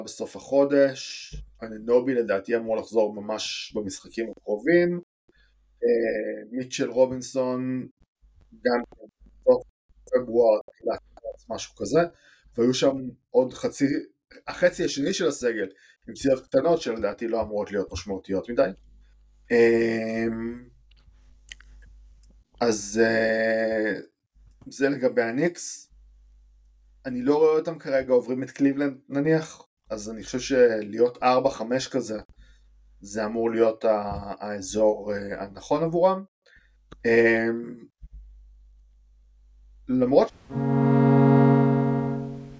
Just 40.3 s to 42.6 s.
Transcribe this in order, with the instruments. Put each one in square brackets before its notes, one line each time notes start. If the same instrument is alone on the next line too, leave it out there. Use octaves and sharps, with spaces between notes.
[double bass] C#3 A#3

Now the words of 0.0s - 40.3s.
בסוף החודש, אננובי לדעתי אמור לחזור ממש במשחקים הקרובים, אה, מיטשל רובינסון גם בסוף פברואר, תחילת משהו כזה, והיו שם עוד חצי, החצי השני של הסגל עם פציעות קטנות שלדעתי לא אמורות להיות משמעותיות מדי. אמ, אז אה, זה לגבי הניקס. אני לא רואה אותם כרגע עוברים את קליבלנד נניח, אז אני חושב שלהיות 4-5 כזה, זה אמור להיות האזור אה, הנכון עבורם. אמ, למרות